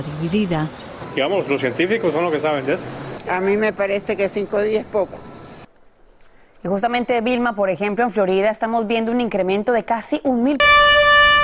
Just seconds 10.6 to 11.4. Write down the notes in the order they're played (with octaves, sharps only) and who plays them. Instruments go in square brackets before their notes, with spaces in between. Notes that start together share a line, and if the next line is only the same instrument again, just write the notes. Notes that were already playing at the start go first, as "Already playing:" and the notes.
Already playing: [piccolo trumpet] D5
D5